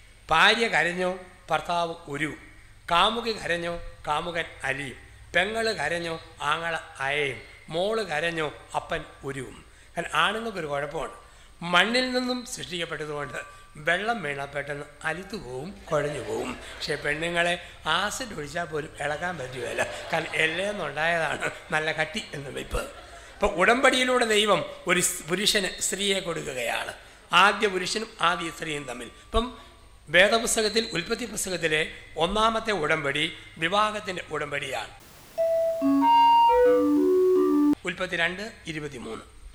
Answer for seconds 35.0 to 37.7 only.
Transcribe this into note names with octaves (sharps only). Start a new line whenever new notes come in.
E5
C#4
A#5
B4
D4
F#4
D4